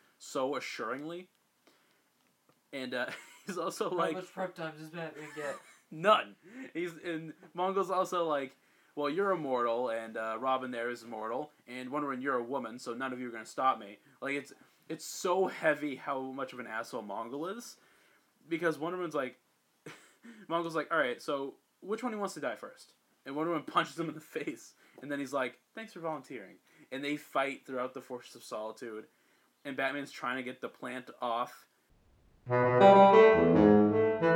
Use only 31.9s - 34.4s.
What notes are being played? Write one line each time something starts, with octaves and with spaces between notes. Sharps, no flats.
B2
B2
G3
G3
A3
E2
G#2
A3
E3